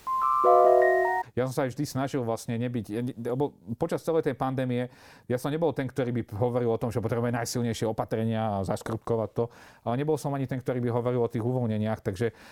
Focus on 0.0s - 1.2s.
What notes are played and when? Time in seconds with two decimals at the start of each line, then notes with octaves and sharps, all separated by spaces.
0.07 C6
0.22 C6 D6 E6
0.44 F#4 B4 D#5 F5
0.65 F#4 E5 F5
0.82 A#6
1.05 F#5 A#5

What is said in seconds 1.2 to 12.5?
Ja som sa aj vždy snažil vlastne nebyť, lebo počas celej tej pandémie ja som nebol ten, ktorý by hovoril o tom, že potrebujeme najsilnejšie opatrenia a zaškrupkovať to, ale nebol som ani ten, ktorý by hovoril o tých uvoľneniach, takže